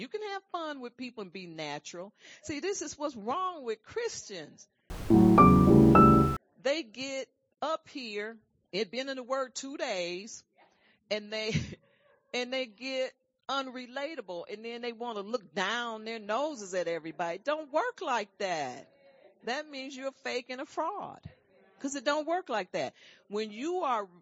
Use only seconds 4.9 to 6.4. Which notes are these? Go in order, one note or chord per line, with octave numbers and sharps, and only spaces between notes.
A2 F#3
E2 C#3 F#3 D6
D2 C#3 E3 G3
D2 C#3 E3 G3 E6